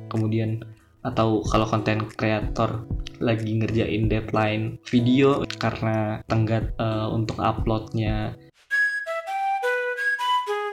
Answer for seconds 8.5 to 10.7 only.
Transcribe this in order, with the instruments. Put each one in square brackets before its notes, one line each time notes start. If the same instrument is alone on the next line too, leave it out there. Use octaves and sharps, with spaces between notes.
[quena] G#6
E5
G5
B4
G#6
B5
G#4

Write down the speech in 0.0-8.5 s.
Kemudian atau kalau konten kreator lagi ngerjain deadline video karena tenggat uh, untuk uploadnya